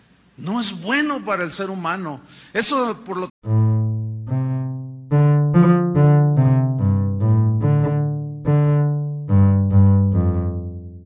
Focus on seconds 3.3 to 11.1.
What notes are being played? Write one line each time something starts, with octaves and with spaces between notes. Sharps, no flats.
A2
C3
D3
F3
D3
C3
G2
A2
D3
D3
G2
G2
F2